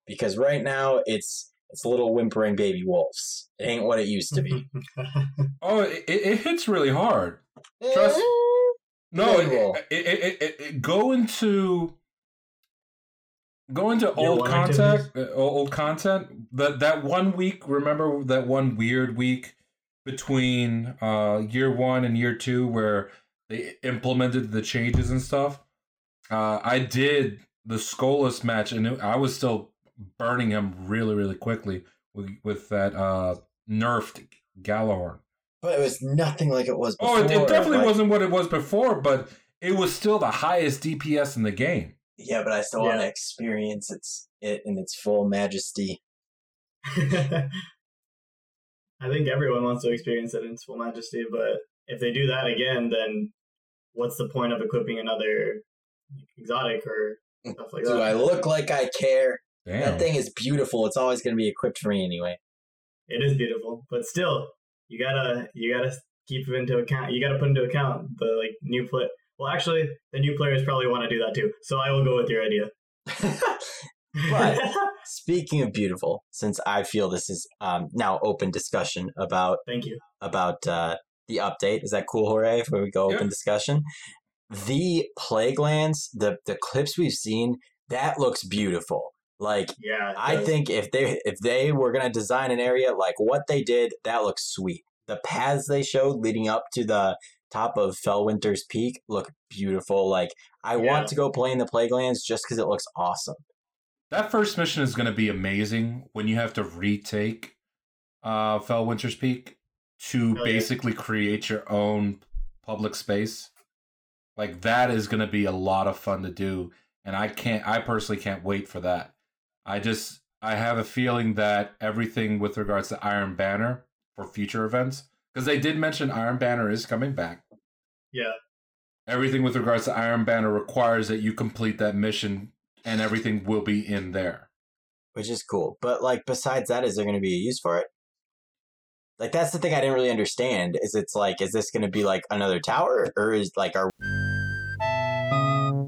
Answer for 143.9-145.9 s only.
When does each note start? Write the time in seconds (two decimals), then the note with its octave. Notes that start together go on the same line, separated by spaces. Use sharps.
144.01 G1 G6
144.80 B2 E5 A5
145.31 C#3 D#6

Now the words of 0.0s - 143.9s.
Because right now it's it's little whimpering baby wolves. It ain't what it used to be. Oh, it, it it hits really hard. Trust- No, it, Debatable. it, it, it, it, it- go into go into Year old content. Uh, old content. That that one week. Remember that one weird week between uh, year one and year two where they implemented the changes and stuff. Uh, I did the Skolas match, and it- I was still burning him really, really quickly with, with that uh, nerfed Galahorn. But it was nothing like it was before. Oh, it, it definitely Like- wasn't what it was before, but it was still the highest DPS in the game. Yeah, but I still want to experience its it in its full majesty. I think everyone wants to experience it in its full majesty, but if they do that again, then what's the point of equipping another exotic or stuff like Do that? Do I look like I care? Damn. That thing is beautiful. It's always going to be equipped for me anyway. It is beautiful, but still, you gotta you gotta keep into account. You gotta put into account the like new play. Well, actually, the new players probably want to do that too. So I will go with your idea. But- Speaking of beautiful, since I feel this is um, now open discussion about Thank you. about uh, the update. Is that cool, Jorge? If we go Yeah. open discussion, the plague lands, the the clips we've seen, that looks beautiful. Like Yeah, I think if they if they were gonna design an area like what they did, that looks sweet. The paths they showed leading up to the top of Felwinter's Peak look beautiful. Like I Yeah. want to go play in the Plaguelands just because it looks awesome. that first mission is going to be amazing when you have to retake uh, Felwinter's Peak to Oh, yeah. basically create your own public space. Like that is going to be a lot of fun to do, and I can't. I personally can't wait for that. I just I have a feeling that everything with regards to Iron Banner for future events, because they did mention Iron Banner is coming back. Yeah, everything with regards to Iron Banner requires that you complete that mission, and everything will be in there. which is cool. But like besides that, is there going to be a use for it? Like that's the thing I didn't really understand. Is it's like is this going to be like another tower, or is like are